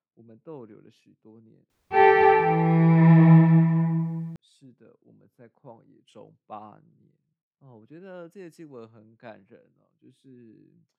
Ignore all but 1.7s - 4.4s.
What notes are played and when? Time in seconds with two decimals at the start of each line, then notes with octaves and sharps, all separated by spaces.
1.93 G4 A4
2.39 E3